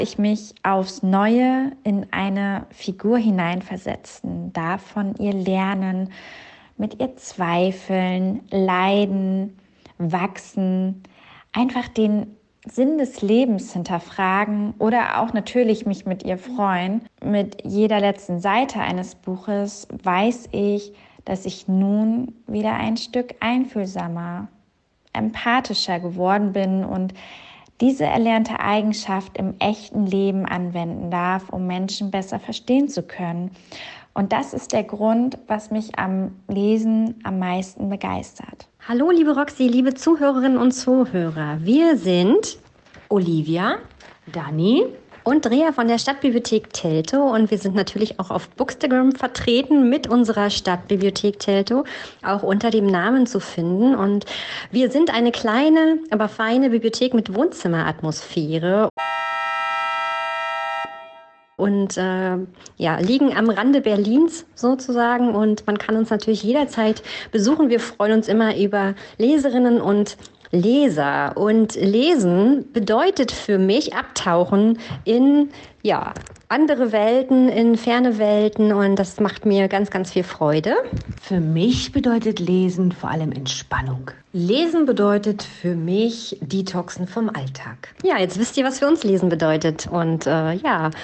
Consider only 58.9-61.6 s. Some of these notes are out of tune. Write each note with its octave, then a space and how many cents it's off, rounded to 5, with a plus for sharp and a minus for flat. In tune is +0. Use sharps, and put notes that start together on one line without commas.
E5 +0 G5 +35 A#5 +0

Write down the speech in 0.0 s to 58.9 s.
ich mich aufs Neue in eine Figur hineinversetzen, darf von ihr lernen, mit ihr zweifeln, leiden, wachsen, einfach den Sinn des Lebens hinterfragen oder auch natürlich mich mit ihr freuen. Mit jeder letzten Seite eines Buches weiß ich, dass ich nun wieder ein Stück einfühlsamer, empathischer geworden bin und diese erlernte Eigenschaft im echten Leben anwenden darf, um Menschen besser verstehen zu können. Und das ist der Grund, was mich am Lesen am meisten begeistert. Hallo, liebe Roxy, liebe Zuhörerinnen und Zuhörer. Wir sind Olivia, Dani und Drea von der Stadtbibliothek Teltow und wir sind natürlich auch auf Bookstagram vertreten mit unserer Stadtbibliothek Teltow, auch unter dem Namen zu finden. Und wir sind eine kleine, aber feine Bibliothek mit Wohnzimmeratmosphäre